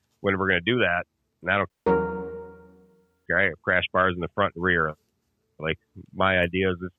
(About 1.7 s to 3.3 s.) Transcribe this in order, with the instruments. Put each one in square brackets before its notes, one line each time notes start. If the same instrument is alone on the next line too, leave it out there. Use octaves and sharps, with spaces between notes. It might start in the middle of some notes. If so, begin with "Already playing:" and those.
[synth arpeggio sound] E2 F#3 C#4 [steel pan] A#4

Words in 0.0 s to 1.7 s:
when we're going to do that, and I don't